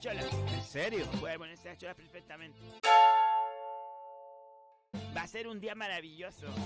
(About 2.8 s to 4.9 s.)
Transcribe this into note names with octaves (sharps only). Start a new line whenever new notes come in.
A4 C#5 F5 A5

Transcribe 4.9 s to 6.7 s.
Va a ser un día maravilloso.